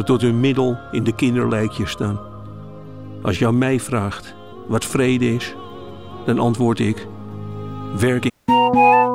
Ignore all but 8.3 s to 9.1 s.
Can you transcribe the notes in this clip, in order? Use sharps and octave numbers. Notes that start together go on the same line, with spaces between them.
B3 A#5
B3 G#5
A5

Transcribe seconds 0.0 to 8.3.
tot hun middel in de kinderlijkjes staan. Als jou mij vraagt wat vrede is, dan antwoord ik: werken